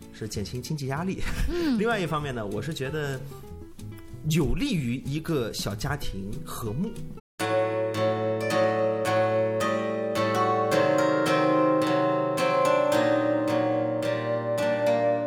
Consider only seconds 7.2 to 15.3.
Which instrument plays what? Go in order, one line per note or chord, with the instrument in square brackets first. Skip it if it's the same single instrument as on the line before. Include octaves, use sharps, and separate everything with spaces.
[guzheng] A2 F#3 F#5
A2 F#3
D5
A2 F#3 D#5
A2 F#3 F#5
A2 G3 D#5
A2 G3 A4
F#4
C3 D#3 F#3 C5
A#4
C3 D#3 F#3 C4
C3
F#3
C3 F#3 C4
D4
A#2 F#3 D#4
A#2 F#3
A#2 G3
A#2 G3 D4
A#3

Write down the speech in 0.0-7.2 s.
是减轻经济压力，嗯， 另外一方面呢，我是觉得有利于一个小家庭和睦。